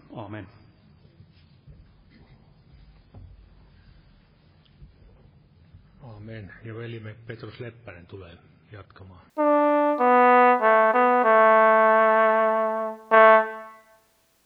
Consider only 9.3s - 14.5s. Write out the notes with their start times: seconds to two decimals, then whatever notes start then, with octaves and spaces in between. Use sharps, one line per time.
9.38 D4
10.00 B3
10.62 A3
10.94 B3
11.24 A3
13.11 A3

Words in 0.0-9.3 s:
Amen. Amen. Ja velimme Petrus Leppänen tulee jatkamaan.